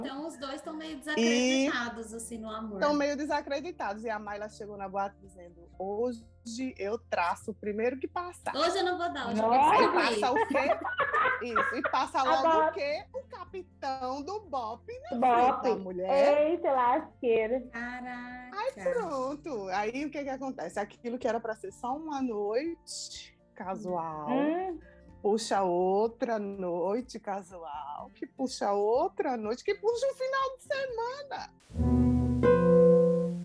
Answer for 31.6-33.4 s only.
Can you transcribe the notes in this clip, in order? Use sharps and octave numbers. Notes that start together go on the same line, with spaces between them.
D#2 B2 B3
F3 B4 C5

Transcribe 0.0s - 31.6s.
Então os dois estão meio desacreditados e assim no amor. Estão meio desacreditados e a Mayla chegou na boate dizendo: "Hoje eu traço o primeiro que passar". Hoje eu não vou dar, hoje eu vou passa o quê? Isso, e passa logo o quê? O capitão do Bop na Bop. da mulher. Eita, lasqueira. Caraca. Aí pronto. Aí o que que acontece? Aquilo que era para ser só uma noite casual. Hum puxa outra noite casual, que puxa outra noite, que puxa um final de semana.